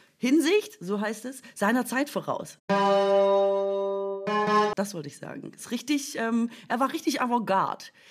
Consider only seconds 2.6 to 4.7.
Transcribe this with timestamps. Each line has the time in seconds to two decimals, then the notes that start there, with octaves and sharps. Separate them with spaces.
2.69 G3
4.27 G#3
4.47 G#3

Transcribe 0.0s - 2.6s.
Hinsicht, so heißt es, seiner Zeit voraus.